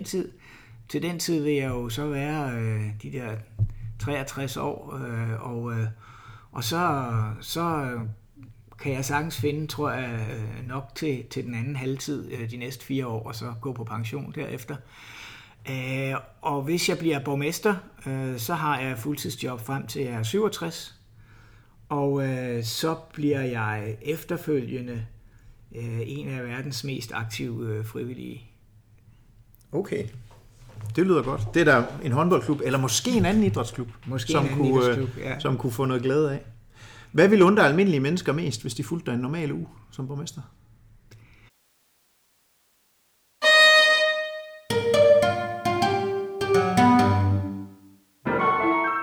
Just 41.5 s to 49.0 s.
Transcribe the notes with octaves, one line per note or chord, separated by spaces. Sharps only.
D#5
A#4
D5
F4
F4
G4
G4
F#3
B3
G2
F1 F2 C3 G3 A#4
A4 F#5 C6 C#6
E4 A4 E5
A#5
E6 G6